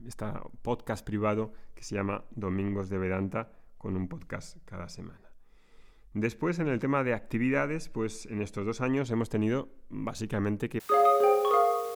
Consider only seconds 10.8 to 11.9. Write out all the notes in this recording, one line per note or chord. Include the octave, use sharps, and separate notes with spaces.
G#4 C#5 F5 D#6
D#6
G#4 C5 G5
C#6
A#4 F5 D#6